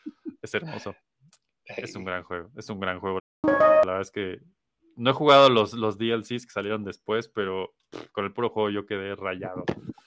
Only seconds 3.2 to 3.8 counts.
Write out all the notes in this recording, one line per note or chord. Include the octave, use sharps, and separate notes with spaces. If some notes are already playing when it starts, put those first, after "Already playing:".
D#4 C#5
D#5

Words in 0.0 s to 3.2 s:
Es, hermoso. Es un gran juego, es un gran juego.